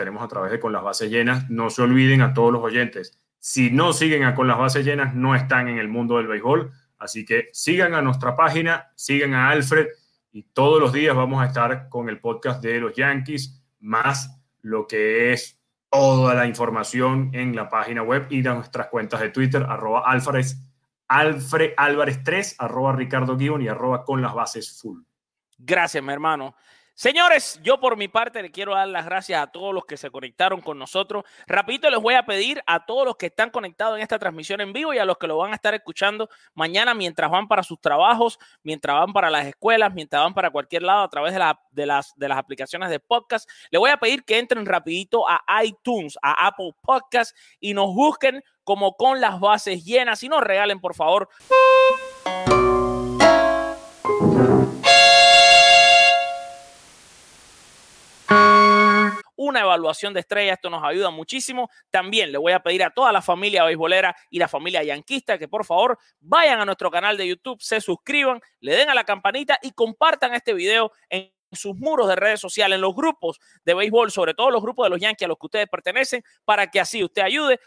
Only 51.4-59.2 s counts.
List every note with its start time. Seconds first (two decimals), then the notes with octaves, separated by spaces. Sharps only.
51.51 C5
52.26 F#3
52.47 A1 B2 D5 C6
53.20 C#4 E4 E5 F5 A#5
54.05 G#4 C6
54.20 D#2 G#2 E3
54.34 G2 B2 B3 C4
54.49 C2 F2 G#2
54.84 C#5 F5
58.31 G#3 C#6